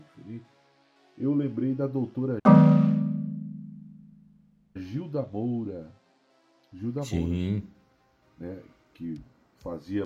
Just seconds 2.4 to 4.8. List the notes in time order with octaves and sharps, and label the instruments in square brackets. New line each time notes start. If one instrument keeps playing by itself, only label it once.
[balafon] D#3 F#3 G#3 B3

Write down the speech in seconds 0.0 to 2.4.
diferentes, eu lembrei da doutora